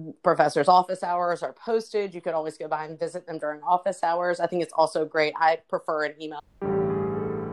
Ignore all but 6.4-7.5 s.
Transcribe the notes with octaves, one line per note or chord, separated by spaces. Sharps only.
A1 G2 D3 G3 G4
G#4
A4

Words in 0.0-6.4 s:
professors' office hours are posted. You could always go by and visit them during office hours. I think it's also great. I prefer an email.